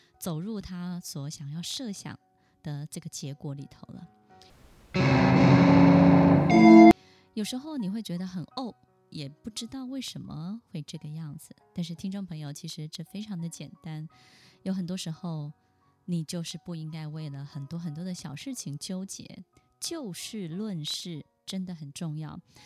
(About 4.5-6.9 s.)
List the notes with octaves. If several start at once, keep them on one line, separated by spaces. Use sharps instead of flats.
C3 F#3
D3 F3 C#4
A3 E4 F5